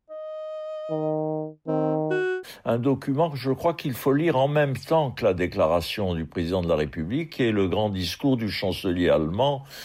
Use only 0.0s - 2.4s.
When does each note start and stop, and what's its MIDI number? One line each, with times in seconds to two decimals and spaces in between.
0.10 1.21 75
0.90 1.48 51
1.67 2.19 51
1.67 1.95 60
2.10 2.37 66